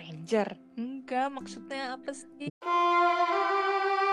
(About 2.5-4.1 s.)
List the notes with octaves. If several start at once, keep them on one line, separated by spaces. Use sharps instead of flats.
F4
G4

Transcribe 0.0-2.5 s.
Ranger enggak maksudnya apa sih